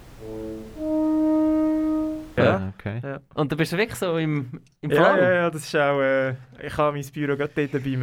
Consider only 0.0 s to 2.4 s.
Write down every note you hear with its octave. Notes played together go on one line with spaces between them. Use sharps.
A2
D#4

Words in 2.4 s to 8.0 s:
Ja. Okay. ja. Und dann bist du wirklich so im, im Ja, Flow? ja, ja, das ist auch. Äh, ich habe mein Büro gerade dort beim.